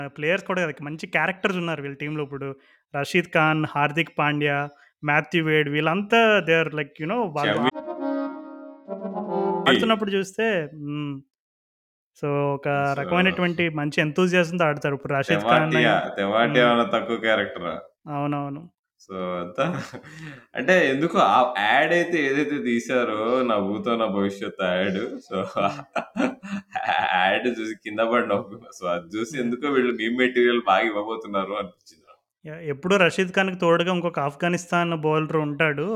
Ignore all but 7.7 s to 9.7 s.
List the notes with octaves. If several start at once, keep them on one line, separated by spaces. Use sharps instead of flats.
C#4 D#4
D#4 F4
C#4 D#4
G3 A3
G3 A3
F#3 G#3
F3 G3